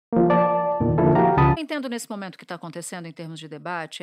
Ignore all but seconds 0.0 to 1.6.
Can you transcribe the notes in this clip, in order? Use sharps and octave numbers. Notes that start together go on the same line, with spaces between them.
F3 A#3
D5 A5
E2 A#2 D#3
D3 F3 A#3 E4 A4
F#4 G4 F5 A#5
C#2 C#3 F3 A5 B5 D#6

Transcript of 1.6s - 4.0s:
entendo nesse momento que está acontecendo em termos de debate